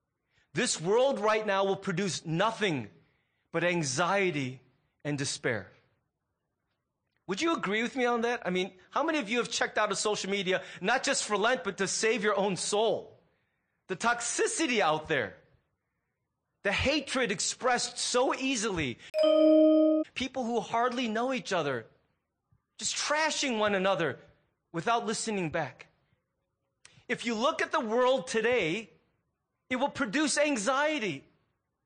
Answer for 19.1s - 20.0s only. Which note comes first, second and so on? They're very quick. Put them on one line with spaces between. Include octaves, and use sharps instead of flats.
D#5 D5 D#4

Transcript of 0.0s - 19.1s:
this world right now will produce nothing but anxiety and despair. Would you agree with me on that? I mean, how many of you have checked out of social media, not just for Lent, but to save your own soul? The toxicity out there. The hatred expressed so easily.